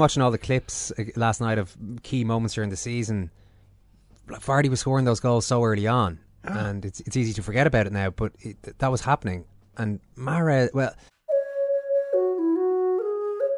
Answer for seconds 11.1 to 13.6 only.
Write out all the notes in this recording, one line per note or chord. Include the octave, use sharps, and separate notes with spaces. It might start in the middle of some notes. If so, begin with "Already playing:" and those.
D#5
C#5
C#5
C#5
F#4
F#4
E4
F#4
A#4
G#4
C#5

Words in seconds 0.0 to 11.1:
watching all the clips uh, last night of key moments during the season, Vardy was scoring those goals so early on, and it's it's easy to forget about it now. But it, that was happening, and Mara, well,